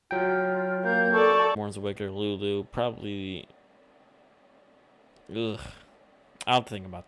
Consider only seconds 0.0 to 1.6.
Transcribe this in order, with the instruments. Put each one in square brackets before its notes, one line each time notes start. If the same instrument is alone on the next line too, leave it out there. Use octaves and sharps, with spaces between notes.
[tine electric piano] F#3 G5 [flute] F4
[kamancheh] A#3 [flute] G6
[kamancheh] A4 D5 [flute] C#6